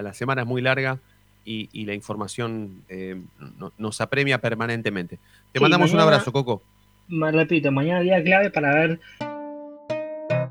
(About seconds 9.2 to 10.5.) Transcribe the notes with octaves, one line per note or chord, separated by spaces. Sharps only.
D4
D#4
C3 E3 D#5